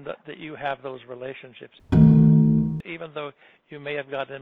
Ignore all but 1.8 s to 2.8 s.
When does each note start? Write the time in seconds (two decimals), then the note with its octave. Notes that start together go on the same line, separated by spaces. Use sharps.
1.92 D2 D#3